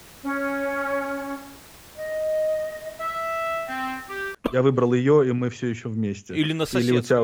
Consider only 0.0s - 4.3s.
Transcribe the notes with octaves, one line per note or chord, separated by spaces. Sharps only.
C#4
D#5
E5
C4
G4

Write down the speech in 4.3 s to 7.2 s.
я выбрал ее, и мы все еще вместе. Или на Или у тебя соседскую.